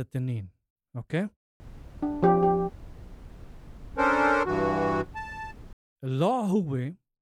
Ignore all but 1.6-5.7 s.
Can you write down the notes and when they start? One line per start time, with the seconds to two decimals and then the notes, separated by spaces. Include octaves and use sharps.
2.02 D4
2.23 F3 G4
2.43 G4
3.98 C#4 D4 A4 A#4 C5
4.46 G2 E3 F#4
5.15 A5